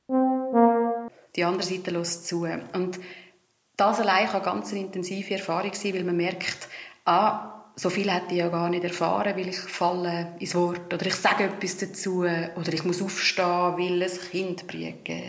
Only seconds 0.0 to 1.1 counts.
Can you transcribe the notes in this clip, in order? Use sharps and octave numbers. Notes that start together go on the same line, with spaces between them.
C4
A#3